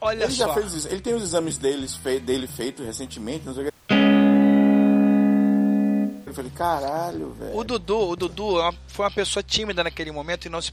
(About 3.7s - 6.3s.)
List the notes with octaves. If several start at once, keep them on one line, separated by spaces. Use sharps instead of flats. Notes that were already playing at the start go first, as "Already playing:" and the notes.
G#3 B3 C#4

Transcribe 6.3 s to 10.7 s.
Ele falei, caralho, velho. O Dudu, o Dudu é uma- foi uma pessoa tímida naquele momento e não se